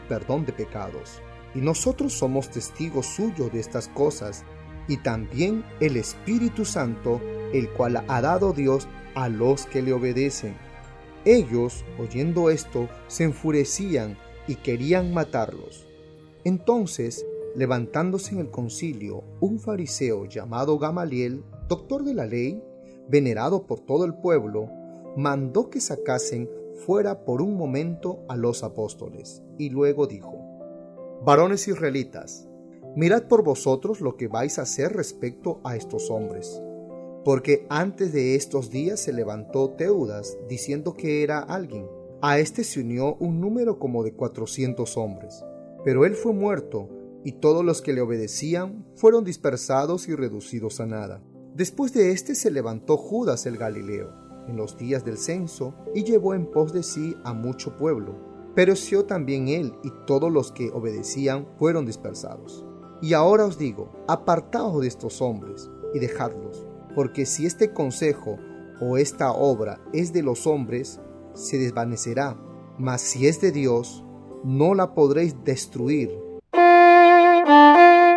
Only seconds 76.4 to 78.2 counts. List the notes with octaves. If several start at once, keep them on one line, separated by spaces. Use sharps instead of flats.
F4
D4
F4